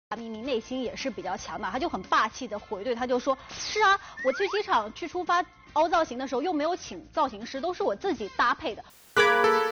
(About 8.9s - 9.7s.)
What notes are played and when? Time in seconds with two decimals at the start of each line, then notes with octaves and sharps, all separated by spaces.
9.17 A#3 G#4 A#4 B5 D6 F#6 G#6 B6
9.44 A4